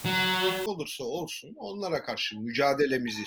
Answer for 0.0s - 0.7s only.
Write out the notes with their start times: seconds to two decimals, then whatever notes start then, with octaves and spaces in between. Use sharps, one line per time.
0.05 F#3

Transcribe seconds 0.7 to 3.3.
olursa olsun onlara karşı mücadelemizi